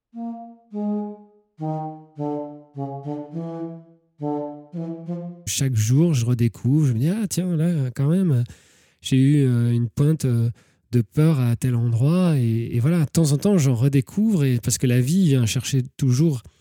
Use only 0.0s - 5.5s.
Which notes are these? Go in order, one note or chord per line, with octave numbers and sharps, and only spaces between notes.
A#3
G#3
D#3
D3
C#3
D3
E3
D3
F3
E3
F3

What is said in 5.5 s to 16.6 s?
chaque jour je redécouvre. Je me dis, ah tiens, là, quand même, j'ai eu euh, une pointe euh, de peur à tel endroit. Et, voilà, de temps en temps, j'en redécouvre. Et, parce que la vie vient chercher toujours